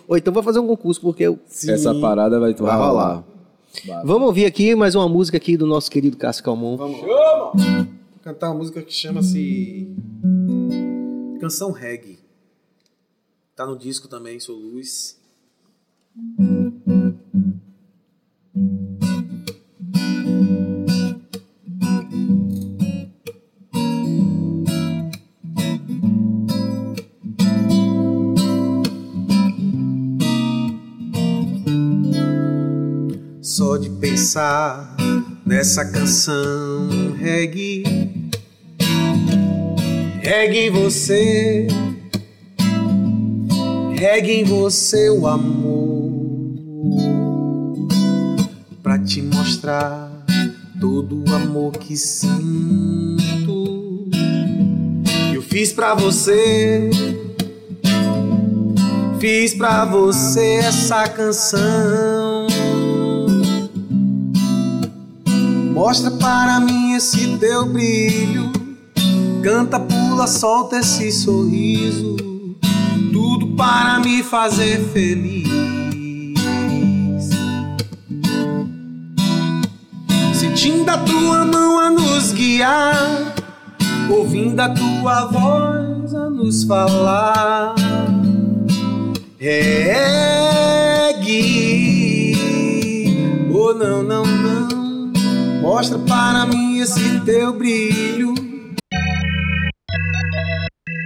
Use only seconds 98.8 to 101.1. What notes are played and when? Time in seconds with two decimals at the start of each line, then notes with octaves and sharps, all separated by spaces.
98.92 E2 D#3 F#3 F#5
99.89 F#2 E3 E5
100.14 F#5
100.32 D#5
100.38 E5
100.87 E3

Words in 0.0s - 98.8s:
Ou então vai fazer um concurso, porque eu... Essa parada vai, vai Vai rolar. Vamos ouvir aqui mais uma música aqui do nosso querido Cássio Calmon. Vamos. Vou cantar uma música que chama-se Canção Reggae. Tá no disco também, Sou Luz. Pensar nessa canção reggae, reggae em você, reggae em você o amor, pra te mostrar todo o amor que sinto. Eu fiz pra você, fiz pra você essa canção. Mostra para mim esse teu brilho. Canta, pula, solta esse sorriso. Tudo para me fazer feliz. Sentindo a tua mão a nos guiar. Ouvindo a tua voz a nos falar. Regue. Oh, não, não, não. Mostra para mim esse teu brilho.